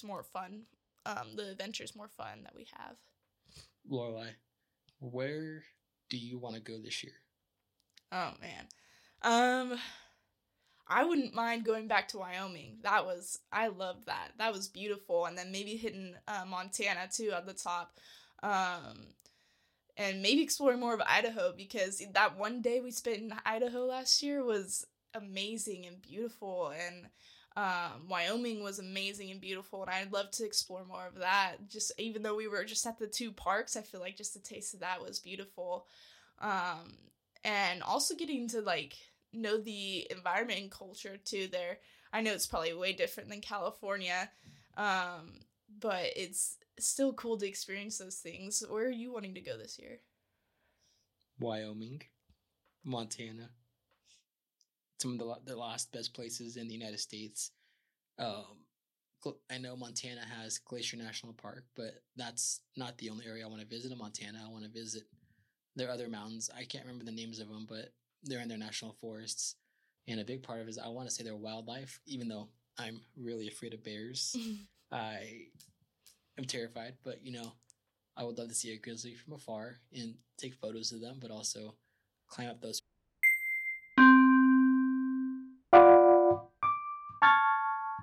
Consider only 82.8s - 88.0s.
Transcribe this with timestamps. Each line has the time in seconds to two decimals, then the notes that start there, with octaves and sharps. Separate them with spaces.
83.23 C7
83.98 C4
85.73 F4 D5 F5 F#5 B5 D6
86.63 D6
87.22 A5 C#6 F6 G#6 A6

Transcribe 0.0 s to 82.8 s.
more fun um, the adventures more fun that we have. Lorelei, where do you want to go this year? oh man. Um i wouldn't mind going back to wyoming. That was i loved that. That was beautiful. And then maybe hitting uh, montana too at the top um and maybe exploring more of idaho because that one day we spent in idaho last year was amazing and beautiful. And um, Wyoming was amazing and beautiful, and I'd love to explore more of that. Just even though we were just at the two parks, I feel like just a taste of that was beautiful. Um, and also getting to like know the environment and culture too. There, I know it's probably way different than California, um, but it's still cool to experience those things. Where are you wanting to go this year? Wyoming, Montana. Some of the, the last best places in the United States. Um, I know Montana has Glacier National Park, but that's not the only area I want to visit in Montana. I want to visit their other mountains. I can't remember the names of them, but they're in their national forests. And a big part of it is I want to say their wildlife, even though I'm really afraid of bears. I am terrified, but you know, I would love to see a grizzly from afar and take photos of them, but also climb up those